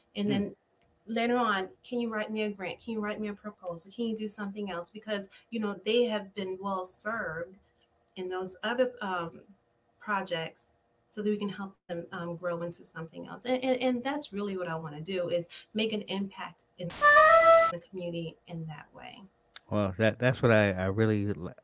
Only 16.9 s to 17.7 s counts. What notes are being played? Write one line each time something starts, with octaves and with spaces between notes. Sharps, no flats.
D5
D#5
E5
E5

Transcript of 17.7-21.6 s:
the community in that way. Well, that that's what I, I really